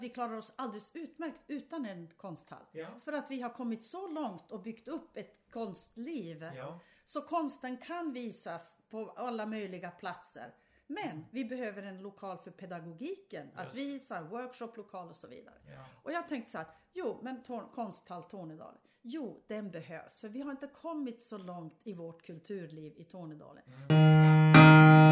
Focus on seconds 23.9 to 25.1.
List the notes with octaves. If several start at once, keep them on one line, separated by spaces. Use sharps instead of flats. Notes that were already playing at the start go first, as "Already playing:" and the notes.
Already playing: D#3
D#3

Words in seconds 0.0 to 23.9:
att vi klarar oss alldeles utmärkt utan en konsthall. Ja. För att vi har kommit så långt och byggt upp ett konstliv. Så konsten kan visas på alla möjliga platser. Men vi behöver en lokal för pedagogiken. Just. Att visa, workshoplokal och så vidare. Ja. Och jag tänkte så att, jo men konsthall Tornedalen. Jo, den behövs. För vi har inte kommit så långt i vårt kulturliv i Tornedalen. Mm.